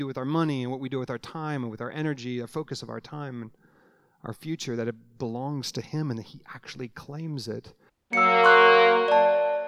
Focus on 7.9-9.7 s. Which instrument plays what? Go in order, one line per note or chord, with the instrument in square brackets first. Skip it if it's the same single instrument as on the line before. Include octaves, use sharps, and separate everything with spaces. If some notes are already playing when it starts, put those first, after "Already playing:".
[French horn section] F#3 A#3 [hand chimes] E6 C#7
[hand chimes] C6 C#6 F#6
D5 A5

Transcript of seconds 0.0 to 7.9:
do with our money and what we do with our time and with our energy, our focus of our time and our future, that it belongs to him and that he actually claims it.